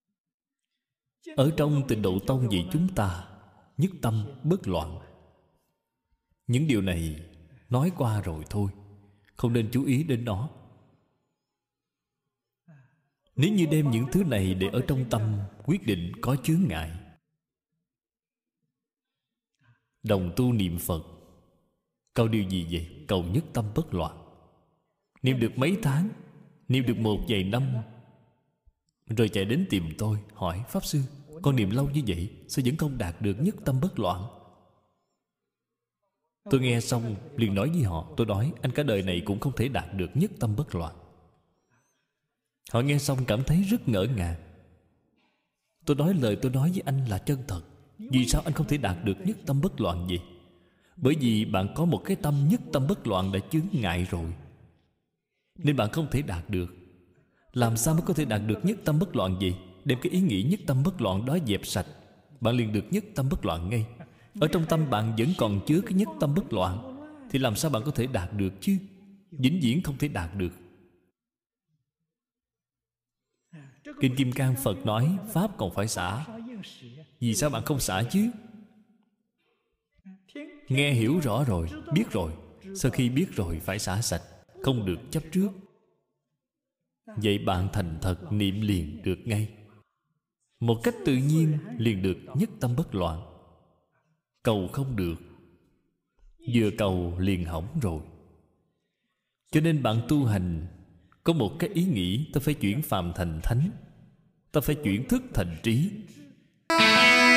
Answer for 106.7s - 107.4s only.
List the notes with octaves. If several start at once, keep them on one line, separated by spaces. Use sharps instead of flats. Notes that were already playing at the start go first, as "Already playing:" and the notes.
Already playing: E4
A3
B3